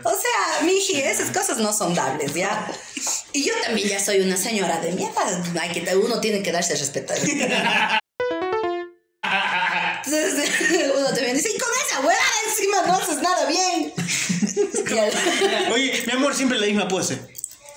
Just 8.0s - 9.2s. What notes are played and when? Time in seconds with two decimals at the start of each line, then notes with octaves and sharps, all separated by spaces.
8.20 B4
8.31 E4
8.42 F#4
8.52 A4
8.63 F4